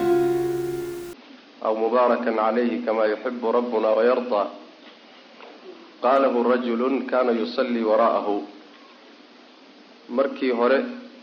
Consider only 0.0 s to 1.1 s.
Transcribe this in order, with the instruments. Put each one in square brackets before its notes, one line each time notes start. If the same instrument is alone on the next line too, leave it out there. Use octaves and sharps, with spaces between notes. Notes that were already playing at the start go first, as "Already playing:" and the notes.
Already playing: [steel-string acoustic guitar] C#3 G#3 C#4 F#4 C#5 [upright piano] F4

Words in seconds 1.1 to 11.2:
aw mubaaraka calayhi kama yuxibu rabbuna wayardaa qaalahu rajulu kana yusallii wara'ahu. Markii hore